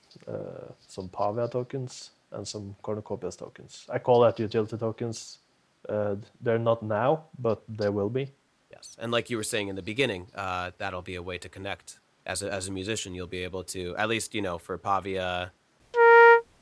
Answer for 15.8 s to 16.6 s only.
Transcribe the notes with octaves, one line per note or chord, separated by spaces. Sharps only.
A#4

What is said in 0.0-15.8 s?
uh, some Pavia tokens and some Cornucopias tokens. I call that utility tokens. Uh, they're not now, but they will be. Yes, and like you were saying in the beginning, uh, that'll be a way to connect. As a, as a musician, you'll be able to at least you know for Pavia,